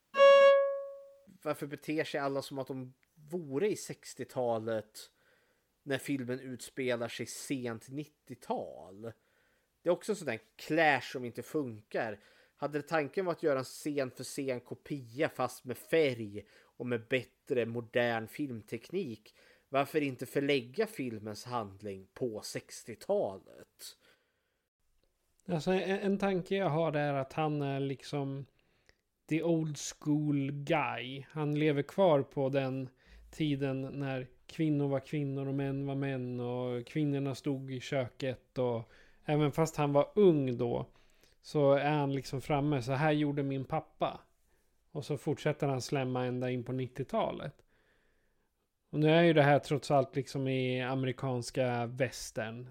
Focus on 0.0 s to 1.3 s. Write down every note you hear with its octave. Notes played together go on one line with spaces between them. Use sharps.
C#5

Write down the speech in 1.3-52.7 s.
varför beter sig alla som att de vore i 60-talet när filmen utspelar sig sent 90-tal? Det är också en sån där clash som inte funkar. Hade tanken varit att göra en scen för scen kopia fast med färg och med bättre modern filmteknik varför inte förlägga filmens handling på 60-talet? Alltså en, en tanke jag har är att han är liksom the old school guy. Han lever kvar på den tiden när kvinnor var kvinnor och män var män och kvinnorna stod i köket och även fast han var ung då så är han liksom framme. Så här gjorde min pappa. Och så fortsätter han slämma ända in på 90-talet. Och nu är ju det här trots allt liksom i amerikanska västern.